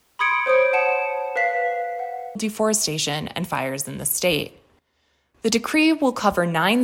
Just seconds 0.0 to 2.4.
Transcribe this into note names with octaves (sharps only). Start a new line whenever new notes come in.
B5 C6 D#6 G#6 C#7 D7
C5 C#5 D#6 D7
F#5 A5 C#7 E7
B4 F5 B6
F#5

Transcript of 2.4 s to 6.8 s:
deforestation and fires in the state. The decree will cover nine